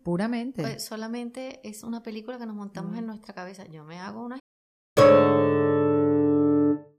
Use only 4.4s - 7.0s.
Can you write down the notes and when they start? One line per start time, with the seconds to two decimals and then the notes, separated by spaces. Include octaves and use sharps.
4.97 G#2 D3 C#5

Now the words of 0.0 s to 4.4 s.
Puramente. Pues solamente es una película que nos montamos en nuestra cabeza. Yo me hago unas